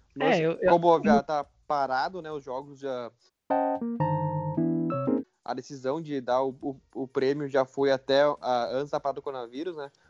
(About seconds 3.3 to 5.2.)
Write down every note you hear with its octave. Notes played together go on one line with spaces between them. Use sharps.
C#4 C5 D#5 F#5 G5 A5
A#3
G2 D3 D#3 C5 A5 A#5
E3 B3 D4 E4
C3 C#5 E6
A#3 C4 C#4 D#4 G#4 A#4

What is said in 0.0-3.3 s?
Mas, é, eu, eu, como já tá parado, né, os jogos já